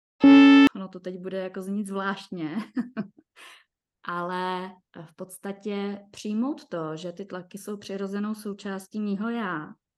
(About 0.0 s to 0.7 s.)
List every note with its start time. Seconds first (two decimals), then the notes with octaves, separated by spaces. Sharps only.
0.24 C#4 A4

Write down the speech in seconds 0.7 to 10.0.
Ono to teď bude jako znít zvláštně, ale v podstatě přijmout to, že ty tlaky jsou přirozenou součástí mýho já